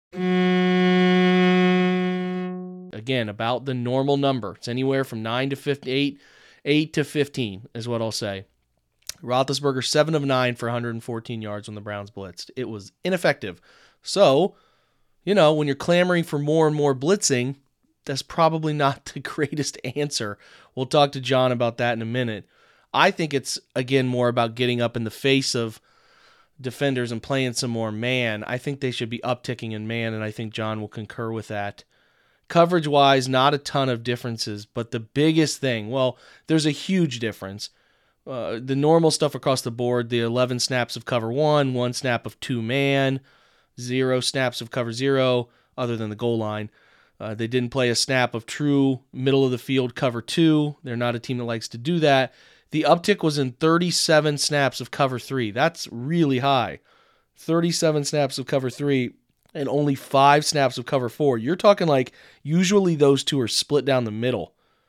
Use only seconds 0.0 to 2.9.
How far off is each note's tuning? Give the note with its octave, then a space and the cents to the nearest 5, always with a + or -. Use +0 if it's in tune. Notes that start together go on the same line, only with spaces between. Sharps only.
F#3 -25